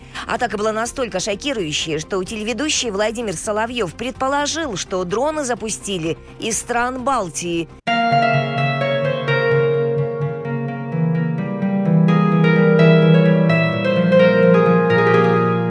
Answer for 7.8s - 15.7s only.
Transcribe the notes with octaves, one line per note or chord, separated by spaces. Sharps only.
A#3 F5
C#3 F5
E5
C#3
C#3 E5
A#3 C#5
C#3 C5
C#3 A#4
C#3
A#3
C#3
C#3
A#3
A#3
E3
A#3
G3
G3
E3
A#3 G#4
E3
A#4
G3
E3 E5
E3
C#5
G3
A#2 E5
A#2
C5
F3
C5
A#3 A#4
F3
G#4
F3
A#2 A#4
G#4
G4
A#3 G#4
G#4
A#3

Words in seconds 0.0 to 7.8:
Атака была настолько шокирующей, что телеведущий Владимир Соловьев предположил, что дроны запустили из стран Балтии